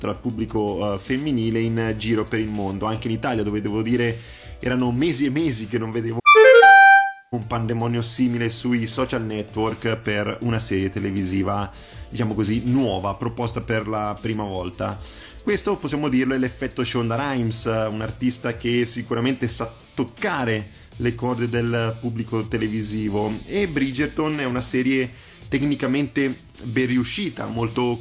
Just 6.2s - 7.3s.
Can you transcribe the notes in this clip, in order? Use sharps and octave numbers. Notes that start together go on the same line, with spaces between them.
D6
A4
C5
A#4
G5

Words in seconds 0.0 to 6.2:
tra il pubblico uh, femminile in giro per il mondo, anche in Italia dove devo dire erano mesi e mesi che non vedevo